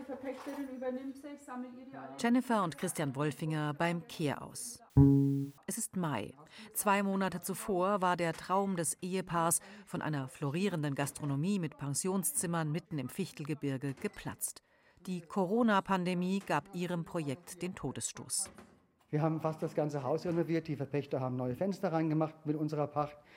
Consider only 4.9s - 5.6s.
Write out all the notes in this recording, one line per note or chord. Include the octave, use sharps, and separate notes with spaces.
C#3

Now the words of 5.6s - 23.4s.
Es ist Mai. Zwei Monate zuvor war der Traum des Ehepaars von einer florierenden Gastronomie mit Pensionszimmern mitten im Fichtelgebirge geplatzt. Die Corona-Pandemie gab ihrem Projekt den Todesstoß. Wir haben fast das ganze Haus renoviert. Die Verpächter haben neue Fenster reingemacht mit unserer Pacht.